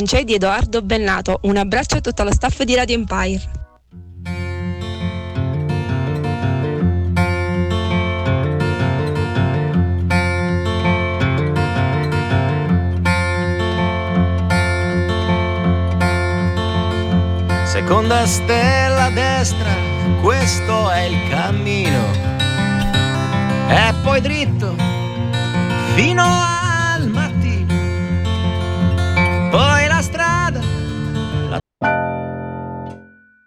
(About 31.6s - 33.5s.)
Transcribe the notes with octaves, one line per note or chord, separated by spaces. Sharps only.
F1 D#5 F5 A5 F#6 D7